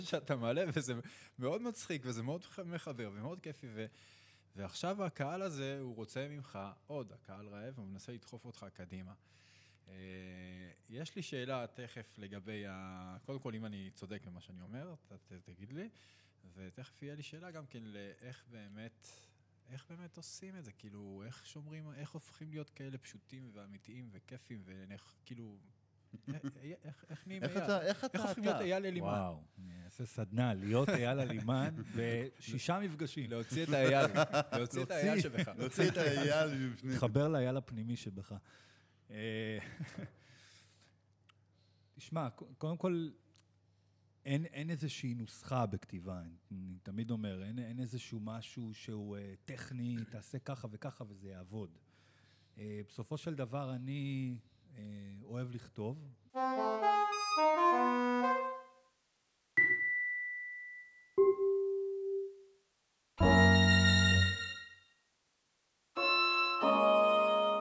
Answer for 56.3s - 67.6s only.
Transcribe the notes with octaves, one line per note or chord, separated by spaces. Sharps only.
C4
A3
G#4
D#6
D#4
F4
B3
C5
B6
G4
F#2 A#3 C#4 E4 F6 A#6
F4 C#5 E6
G#3 A#3 C#4 D#5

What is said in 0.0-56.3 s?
שאתה מעלה, וזה מאוד מצחיק וזה מאוד מחבר ומאוד כיפי. ו- ועכשיו הקהל הזה, הוא רוצה ממך עוד, הקהל רעב, הוא מנסה לדחוף אותך קדימה. אה, יש לי שאלה תכף לגבי ה... קודם כל, אם אני צודק במה שאני אומר, ת- תגיד לי, ותכף יהיה לי שאלה גם כן לאיך באמת, איך באמת עושים את זה? כאילו, איך שומרים, איך הופכים להיות כאלה פשוטים ואמיתיים וכיפים, ואיך, כאילו... איך- נהיים אייל? אתה, איך אתה, איך הופכים להיות? אייל אלימן? וואו, אני אעשה סדנה, להיות אייל הלימן בשישה מפגשים. להוציא את האייל, להוציא את האייל. שבך. להוציא את האייל מבפנים. תתחבר לאייל הפנימי שבך. אה, תשמע, קודם כל, אין, אין איזושהי נוסחה בכתיבה, אני, תמיד אומר, אין, אין איזשהו משהו שהוא אה, טכני, תעשה ככה וככה וזה יעבוד. אה, בסופו של דבר, אני אוהב לכתוב,